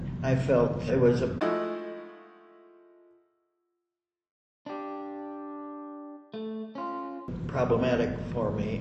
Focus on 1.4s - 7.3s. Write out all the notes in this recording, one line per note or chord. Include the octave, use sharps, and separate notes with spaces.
F3 G#3 A3 D#4 E4 F#4
D4 G4
A3
C#4 F4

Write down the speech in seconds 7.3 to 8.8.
problematic for me.